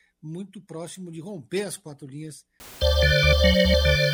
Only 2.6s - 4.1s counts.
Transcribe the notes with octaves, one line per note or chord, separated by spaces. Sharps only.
D2 C5 D5
D3
D2
F#3
D2
D3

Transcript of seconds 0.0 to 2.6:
muito próximo de romper as quatro linhas